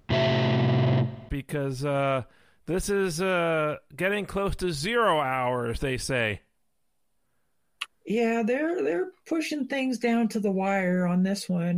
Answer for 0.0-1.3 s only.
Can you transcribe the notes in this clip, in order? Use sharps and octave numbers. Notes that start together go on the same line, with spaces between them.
A2 C3 F#4 E5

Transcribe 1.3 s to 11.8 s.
Because uh, this is uh, getting close to zero hours, they say. Yeah, they're they're pushing things down to the wire on this one.